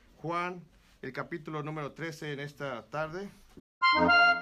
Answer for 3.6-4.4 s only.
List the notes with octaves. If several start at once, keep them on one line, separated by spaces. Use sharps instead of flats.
C6 F6
F2 D#4
F5 F6